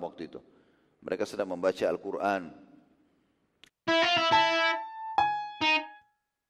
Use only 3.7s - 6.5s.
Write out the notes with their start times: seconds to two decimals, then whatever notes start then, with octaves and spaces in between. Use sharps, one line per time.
3.88 E4
4.03 F4
4.17 E4
4.32 E4 A5
5.18 G#5
5.61 D#4